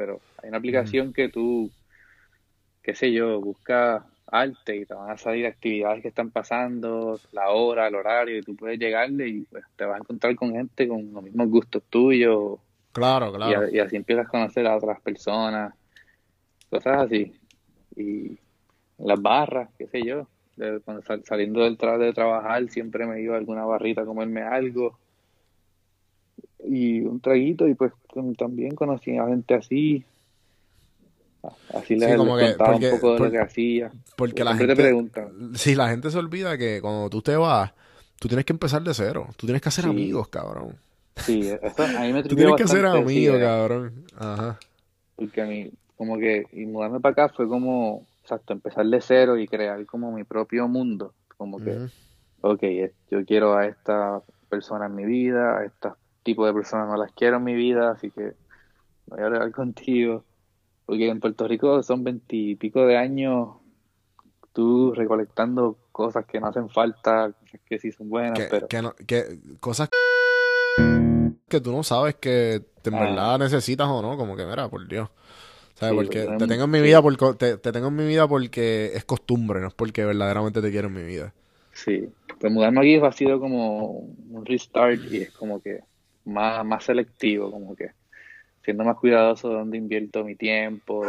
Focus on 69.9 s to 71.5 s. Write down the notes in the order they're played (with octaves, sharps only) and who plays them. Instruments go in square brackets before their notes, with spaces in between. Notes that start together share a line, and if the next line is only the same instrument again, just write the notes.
[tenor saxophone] B4
[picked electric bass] D#2 A#2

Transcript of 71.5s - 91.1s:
que tú no sabes que te- en Ah. verdad necesitas o no, como que mira, por Dios. ¿Sabes? Sí, porque te tengo en mi vida por, te, te tengo en mi vida porque es costumbre, no es porque verdaderamente te quiero en mi vida. sí. Pues mudarme aquí ha sido como un restart y es como que más, más selectivo, como que siendo más cuidadoso de dónde invierto mi tiempo